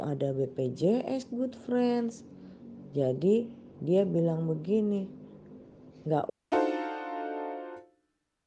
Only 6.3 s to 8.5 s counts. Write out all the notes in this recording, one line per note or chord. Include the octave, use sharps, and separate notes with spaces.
D4 D#4 F4 F#4 A4 C5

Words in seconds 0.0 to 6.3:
ada BPJS good friends jadi dia bilang begini nggak